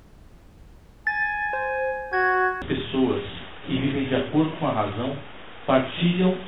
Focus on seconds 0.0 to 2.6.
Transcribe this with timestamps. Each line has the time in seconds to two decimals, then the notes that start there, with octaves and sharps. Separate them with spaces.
1.07 G#5 A6
1.53 C5
2.13 F#4 G#6